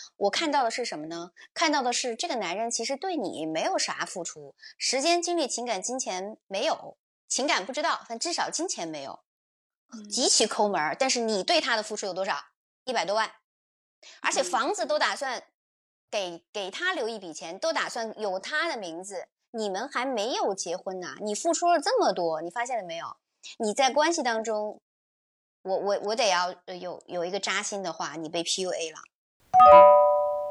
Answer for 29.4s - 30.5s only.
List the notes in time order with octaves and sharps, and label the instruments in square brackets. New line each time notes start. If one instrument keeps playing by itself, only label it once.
[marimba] F#5
D#6
D5
B5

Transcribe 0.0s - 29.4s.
我看到的是什么呢？看到的是这个男人其实对你没有啥付出，时间、精力、情感、金钱没有，情感不知道，但至少金钱没有，极其抠门儿。但是你对他的付出有多少？一百多万，而且房子都打算给给他留一笔钱，都打算有他的名字。你们还没有结婚呢，你付出了这么多，你发现了没有？你在关系当中，我我我得要有有一个扎心的话，你被 PUA 了。